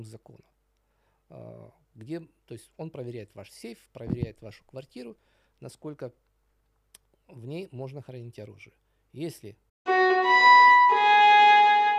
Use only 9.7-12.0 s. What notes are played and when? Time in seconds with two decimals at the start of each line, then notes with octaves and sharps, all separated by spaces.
9.88 F#4
10.26 B5
10.94 G#4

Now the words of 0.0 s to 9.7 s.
закона. Э, где, то есть он проверяет ваш сейф, проверяет вашу квартиру, насколько в ней можно хранить оружие. Если